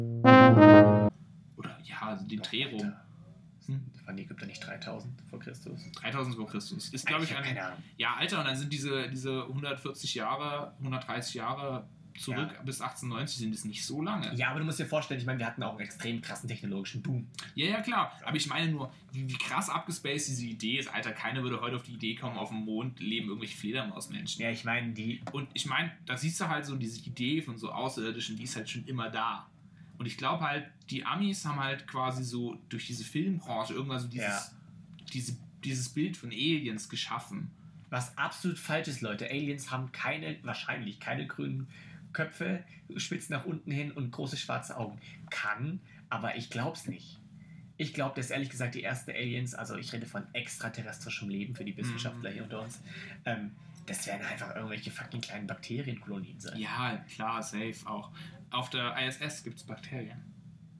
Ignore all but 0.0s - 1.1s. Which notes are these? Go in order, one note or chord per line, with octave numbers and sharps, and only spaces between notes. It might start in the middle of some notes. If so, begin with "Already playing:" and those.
Already playing: A#2
A#2 C4
G#2
A#2
A2
G#2 D#4
G#2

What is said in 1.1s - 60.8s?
oder ja, also den Dreh rum. Alter. Hm? Waren die Ägypter nicht 3000 vor Christus? 3000 vor Christus. Ist, glaube ich, hab ein. Ja, Alter, und dann sind diese, diese 140 Jahre, 130 Jahre zurück Ja. bis 1890 sind es nicht so lange. Ja, aber du musst dir vorstellen, ich meine, wir hatten auch einen extrem krassen technologischen Boom. Ja, ja, klar. Aber ich meine nur, wie, wie krass abgespaced diese Idee ist. Alter, keiner würde heute auf die Idee kommen, auf dem Mond leben irgendwelche Fledermausmenschen. Ja, ich meine, die. Und ich meine, da siehst du halt so diese Idee von so Außerirdischen, die ist halt schon immer da. Und ich glaube halt, die Amis haben halt quasi so durch diese Filmbranche irgendwann so dieses, Ja. diese, dieses Bild von Aliens geschaffen. Was absolut falsch ist, Leute. Aliens haben keine, wahrscheinlich keine grünen Köpfe, spitz nach unten hin und große schwarze Augen. Kann, aber ich glaub's nicht. Ich glaube, dass ehrlich gesagt die ersten Aliens, also ich rede von extraterrestrischem Leben für die Wissenschaftler hier unter uns, ähm, Das werden einfach irgendwelche fucking kleinen Bakterienkolonien sein. Ja, klar, safe auch. Auf der ISS gibt es Bakterien.